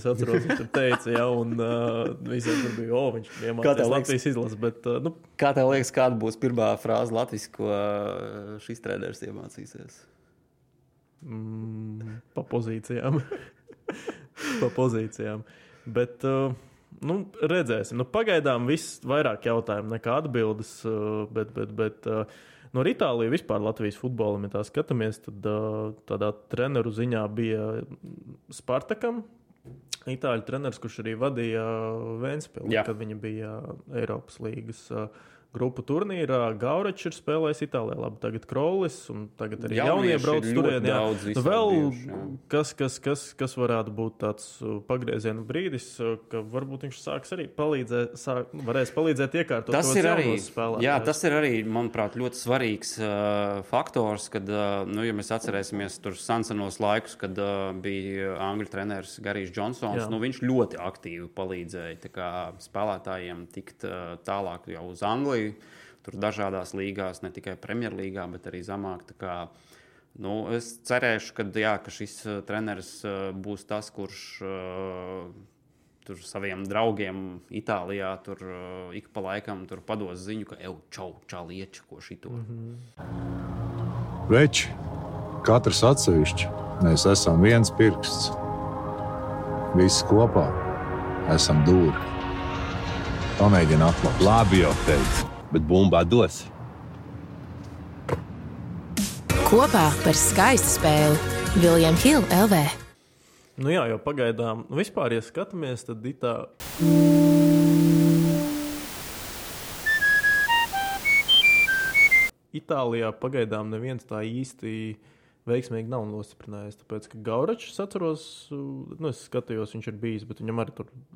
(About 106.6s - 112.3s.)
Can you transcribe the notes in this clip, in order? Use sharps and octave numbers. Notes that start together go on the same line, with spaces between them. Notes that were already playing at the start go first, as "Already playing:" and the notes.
E3 D4
A6
G#6
G#6
A#5
G5
C#7
G7
D7
G6
C#7
C7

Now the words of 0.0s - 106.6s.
Es atceros, viņš tur teica, ja, un uh, visiem tur bija, o, viņš iemācījās liekas? Latvijas izlases. Bet, uh, nu, Kā tev liekas, kāda būs pirmā frāze Latvijas, ko uh, šis treneris iemācīsies? mm, pa pozīcijām. pa pozīcijām. Bet, uh, nu, redzēsim. Nu, pagaidām viss vairāk jautājumu nekā atbildes. Uh, bet, bet, bet, uh, no Itālijas vispār Latvijas futbolam, ja tā skatāmies, tad tādā treneru ziņā bija Spartakam. Itāļu treneris, kurš arī vadīja Vēnspili, kad viņa bija Eiropas līgas uh, grupu turnīrā. Gauračs ir spēlējis Itālijā, labi, tagad Krolis, un tagad arī jaunie brauc ir ļoti turien. jā. daudz Nu, vēl jā. kas, kas, kas, kas varētu būt tāds uh, pagrieziena brīdis, uh, ka varbūt viņš sāks arī palīdzēt, sāk, nu, varēs palīdzēt iekārtot Tas ir, arī, spēlētājus. jā, tas ir arī, manuprāt, ļoti svarīgs uh, faktors, kad, uh, nu, ja mēs atcerēsimies tur sensenos laikus, kad uh, bija angļu treneris Garijs Džonsons, Jā. nu, viņš ļoti aktīvi palīdzēja kā, spēlētājiem tikt uh, tālāk jau uz Angliju. Tur dažādās līgās, ne tikai Premjerlīgā, bet arī zemāk. Nu, es cerēšu, ka, jā, ka šis uh, treneris uh, būs tas, kurš uh, tur saviem draugiem Itālijā tur uh, ik pa laikam tur pados ziņu, ka eju, čau, čalieči, ko šito. Mm -hmm. Veči, katrs atsevišķi, mēs esam viens pirksts. Visi kopā esam dūri. Pamēģini atklāt. Labi, jau teicu, bet bumba dos. Kopā par skaistu spēli Viljams Hilde LV. Nu, jā, jau pagaidām, nu, vispār, ja skatāmies, tad Itā,